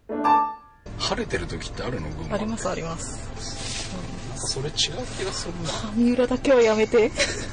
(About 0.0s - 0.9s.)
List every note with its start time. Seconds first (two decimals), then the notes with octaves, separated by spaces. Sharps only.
0.09 A3 D4
0.24 A5 D6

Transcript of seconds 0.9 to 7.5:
晴れてる時ってあるの？群馬ありますあります。なんかそれ違う気がするな三浦だけはやめて。